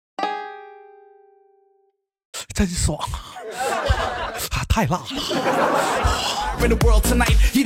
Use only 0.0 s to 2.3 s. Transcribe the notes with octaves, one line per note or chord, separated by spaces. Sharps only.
G4 G#4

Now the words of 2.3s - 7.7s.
真爽啊，太辣了。